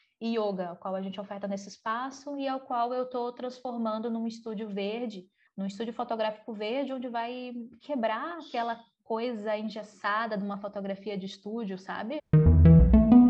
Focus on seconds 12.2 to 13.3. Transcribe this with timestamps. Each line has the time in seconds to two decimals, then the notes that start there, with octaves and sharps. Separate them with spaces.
12.33 D#3
12.46 E2
12.65 E3
12.79 B1
12.93 A3
13.12 B3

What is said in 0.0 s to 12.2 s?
e yoga, ao qual a gente oferta nesse espaço e ao qual eu estou transformando num estúdio verde, num estúdio fotográfico verde, onde vai quebrar aquela coisa engessada de uma fotografia de estúdio, sabe?